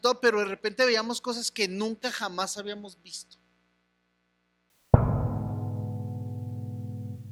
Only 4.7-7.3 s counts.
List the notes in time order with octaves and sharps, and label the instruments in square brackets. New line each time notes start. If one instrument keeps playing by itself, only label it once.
[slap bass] G#2 B2 D3 G#3